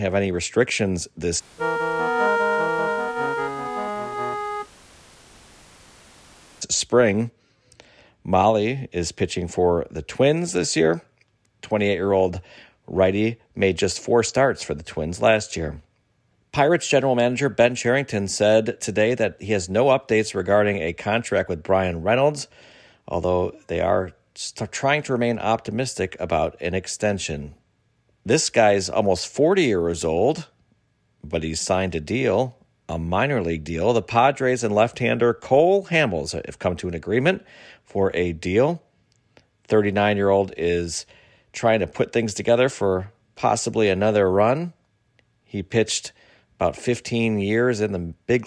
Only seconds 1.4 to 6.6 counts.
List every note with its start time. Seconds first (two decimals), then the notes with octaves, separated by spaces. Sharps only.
1.59 E3 A#4
1.79 E3
1.99 B3
2.19 G#3
2.39 G#3
2.59 E3
2.78 G#3
2.97 B3
3.18 C#3
3.37 C#3 G#4
3.57 B3
3.76 G#3
3.97 B2
4.16 B2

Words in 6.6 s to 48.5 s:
spring. Molly is pitching for the Twins this year. 28 year old righty made just four starts for the Twins last year. Pirates general manager Ben Cherington said today that he has no updates regarding a contract with Bryan Reynolds, although they are trying to remain optimistic about an extension. This guy's almost 40 years old, but he's signed a deal, a minor league deal. The Padres and left hander Cole Hamels have come to an agreement for a deal. 39 year old is trying to put things together for possibly another run. He pitched about 15 years in the big